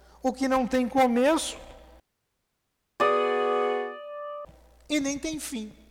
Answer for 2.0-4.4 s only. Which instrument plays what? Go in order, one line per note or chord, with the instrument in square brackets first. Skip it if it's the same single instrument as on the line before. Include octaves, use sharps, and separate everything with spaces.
[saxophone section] B3 F#4 G#4 [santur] D5 D#6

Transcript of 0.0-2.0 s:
o que não tem começo